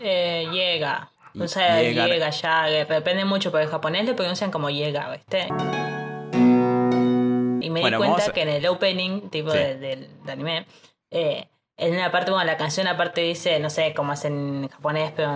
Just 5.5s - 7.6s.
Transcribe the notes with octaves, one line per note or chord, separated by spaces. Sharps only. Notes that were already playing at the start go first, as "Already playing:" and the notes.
Already playing: D3 F#3 A3 C#5
F#5
G#5
B2 F#3 B3
F#5